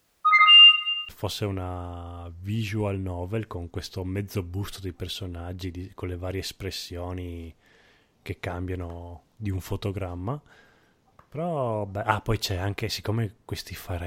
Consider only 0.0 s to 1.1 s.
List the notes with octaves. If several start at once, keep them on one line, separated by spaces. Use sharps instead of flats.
D#6
C7
D#6
F7